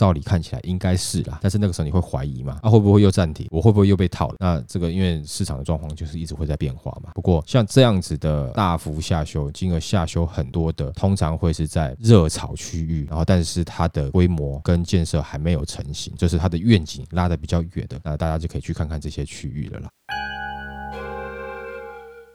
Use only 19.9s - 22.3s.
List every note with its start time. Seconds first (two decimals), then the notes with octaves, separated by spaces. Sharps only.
20.09 C#2 G5 G#5 F#6
20.93 A3 G4 A#4 C5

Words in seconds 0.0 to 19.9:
照理看起来应该是啦，但是那个时候你会怀疑吗？啊，会不会又暂停？我会不会又被套了？那这个因为市场的状况就是一直会在变化嘛。不过像这样子的大幅下修，金额下修很多的，通常会是在热炒区域，然后但是它的规模跟建设还没有成型，就是它的愿景拉得比较远的，那大家就可以去看看这些区域了啦。